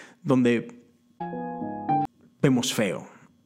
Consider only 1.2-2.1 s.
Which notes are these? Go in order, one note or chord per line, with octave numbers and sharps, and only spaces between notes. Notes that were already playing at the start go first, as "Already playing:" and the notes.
Already playing: F3 G#5
B3
G#2
D3 G5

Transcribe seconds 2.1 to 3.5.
vemos feo